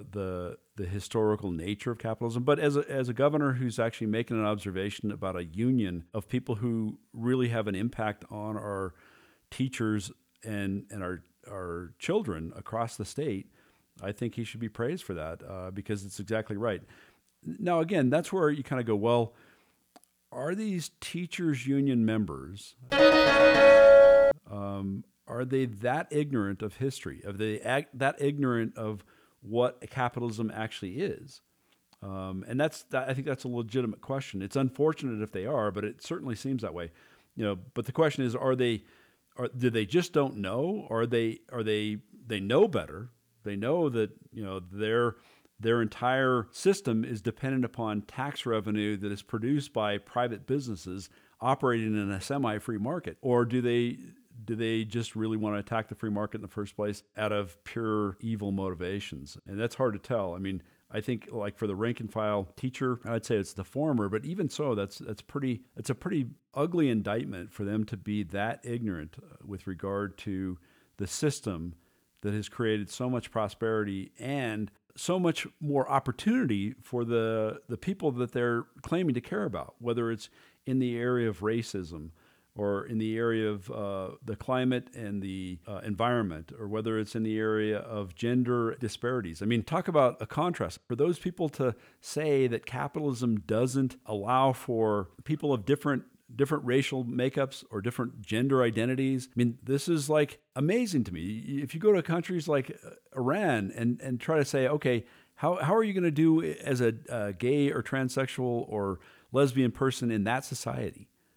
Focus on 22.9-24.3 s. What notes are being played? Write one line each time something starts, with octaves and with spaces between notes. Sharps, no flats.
C#4
B3 D#4
B3 D#4
A3 C#4
B3 D#4
A3 C#4